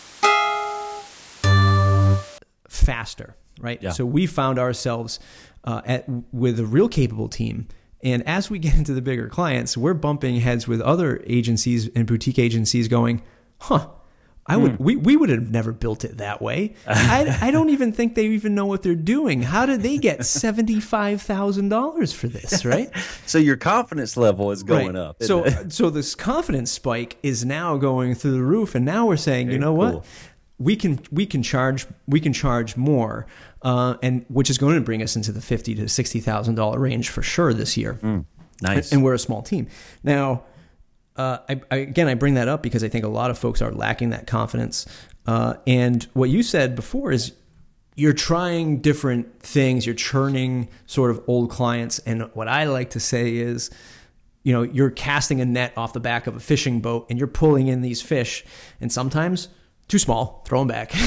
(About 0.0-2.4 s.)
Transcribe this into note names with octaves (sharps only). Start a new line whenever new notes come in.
G#4 E5 F5
G2 D5